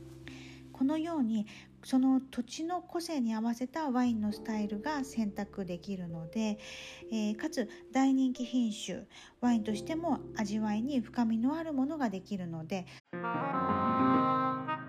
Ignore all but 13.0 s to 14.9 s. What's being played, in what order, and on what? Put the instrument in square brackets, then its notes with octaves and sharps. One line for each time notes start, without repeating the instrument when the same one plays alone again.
[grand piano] F3
[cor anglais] A#3
[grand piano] D#3
[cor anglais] C#4
[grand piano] F#2 [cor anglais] C4
[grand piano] G#2
A#2
C3
D#3
[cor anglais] D#4